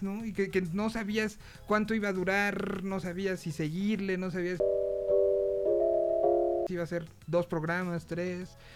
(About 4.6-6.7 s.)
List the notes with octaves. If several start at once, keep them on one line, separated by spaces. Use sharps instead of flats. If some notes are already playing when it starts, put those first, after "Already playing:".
Already playing: G4 B4 D5 D#5
G4 B4 D5
F4 G#4 C#5 D#5
E5
D#5
E5
F4 G#4 C#5 F5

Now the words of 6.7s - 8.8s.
si iba a ser dos programas, tres.